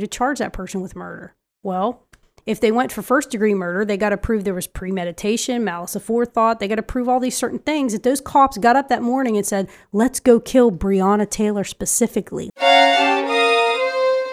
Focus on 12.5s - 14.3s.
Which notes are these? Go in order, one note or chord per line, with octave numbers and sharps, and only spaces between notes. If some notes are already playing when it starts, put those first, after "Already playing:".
C#4 C#5 F5 F#5 A#5
C#4 G4 A5
A#4 F5 D#6
C5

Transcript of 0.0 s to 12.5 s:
to charge that person with murder? Well, if they went for first degree murder, they got to prove there was premeditation, malice aforethought. They got to prove all these certain things. If those cops got up that morning and said, let's go kill Breonna Taylor specifically,